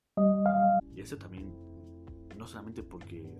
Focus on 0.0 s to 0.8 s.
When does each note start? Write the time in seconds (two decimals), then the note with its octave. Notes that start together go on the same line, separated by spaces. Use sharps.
0.17 G3 D#5
0.46 F5